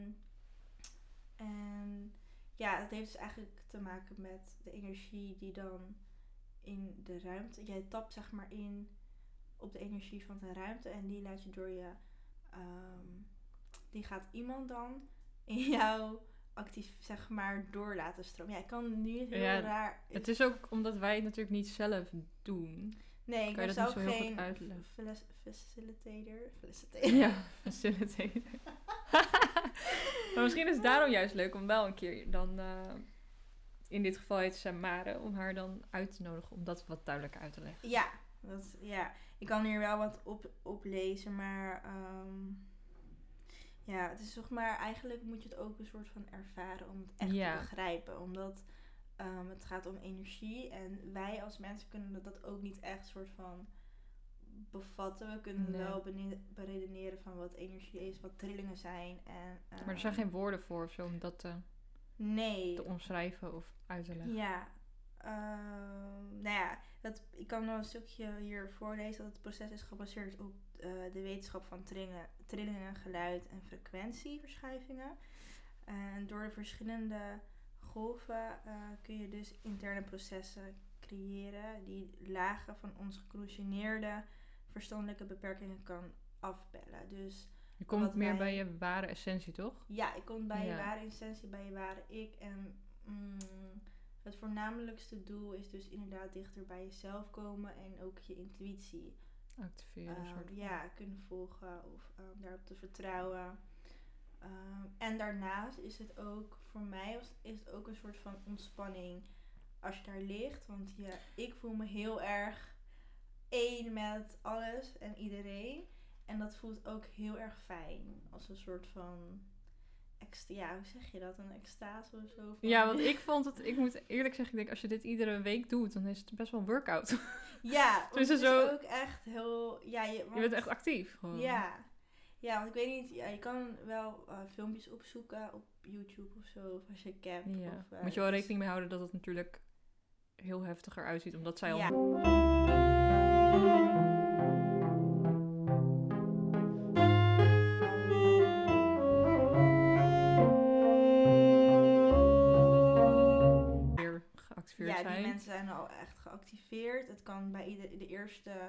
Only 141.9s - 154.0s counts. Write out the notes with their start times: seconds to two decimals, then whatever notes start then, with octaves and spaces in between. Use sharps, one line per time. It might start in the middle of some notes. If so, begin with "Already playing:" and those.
Already playing: G3 C4
142.14 F4
142.24 C#2 E4
142.67 C3 F4
143.10 G3
143.53 G#3 G4
143.63 F4
143.74 E4
143.85 F4
143.95 E3
144.39 C3
144.82 E3
145.25 E3
145.67 C3
146.11 G#3
146.54 G#3
146.96 G#2 F4
147.39 G#2 G#4
147.82 G3 G#4
148.10 G4
148.24 G3
148.39 F4
148.68 F2 E4
148.97 C#4
149.11 G1
149.25 E4
149.36 C4
149.45 C#4
149.54 C#3 E4
149.96 C#3 F4
150.39 A#3 C4
150.82 A#3
151.25 C3
151.68 C3
152.11 C#2 C#4
152.54 C#2
152.96 A#3
153.40 C#3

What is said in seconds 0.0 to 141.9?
En ja, het heeft dus eigenlijk te maken met de energie die dan in de ruimte. Jij tapt zeg maar in op de energie van de ruimte. En die laat je door je. ehm, die gaat iemand dan in jou actief, zeg maar, door laten stromen. Ja, ik kan nu heel Ja, raar. Het is ook omdat wij het natuurlijk niet zelf doen. nee, ik ben zelf geen facilitator. facilitator. Ja, facilitator. maar misschien is het daarom juist leuk om wel een keer dan... eh, in dit geval heet ze Mare, om haar dan uit te nodigen om dat wat duidelijker uit te leggen. Ja, dat, ja, ik kan hier wel wat op, op lezen, maar ehm, ja, het is toch maar eigenlijk moet je het ook een soort van ervaren om het echt Ja. te begrijpen, omdat ehm, het gaat om energie en wij als mensen kunnen dat ook niet echt soort van bevatten. We kunnen Nee. wel beredeneren van wat energie is, wat trillingen zijn en Maar er zijn ehm, geen woorden voor of zo om dat te, nee, te omschrijven of uit te leggen. Ja, nou ja, dat, ik kan nog een stukje hier voorlezen dat het proces is gebaseerd op eh, de wetenschap van trillingen, trillingen, geluid en frequentieverschuivingen. En door de verschillende golven eh, kun je dus interne processen creëren die lagen van onze geconditioneerde verstandelijke beperkingen kan afbellen. Dus Je komt meer wij- bij je ware essentie, toch? ja, ik kom bij je ware essentie, bij je ware ik. En mm, het voornamelijkste doel is dus inderdaad dichter bij jezelf komen en ook je intuïtie Activeren. ehm, soort ja, kunnen volgen of ehm, daarop te vertrouwen. Ehm, en daarnaast is het ook, voor mij is het ook een soort van ontspanning als je daar ligt. Want ja, ik voel me heel erg één met alles en iedereen. En dat voelt ook heel erg fijn. Als een soort van, ja, hoe zeg je dat? Een extase of zo? van- Ja, want ik vond het, ik moet eerlijk zeggen, ik denk als je dit iedere week doet, dan is het best wel een workout. Ja, Dus het zo- is ook echt heel... Ja, je, Je bent echt actief gewoon. Ja. Ja, want ik weet niet, ja, je kan wel eh, filmpjes opzoeken op YouTube of zo, of als je. Ja. Of, eh, Moet je wel rekening mee houden dat het natuurlijk heel heftiger uitziet, omdat zij al Ja.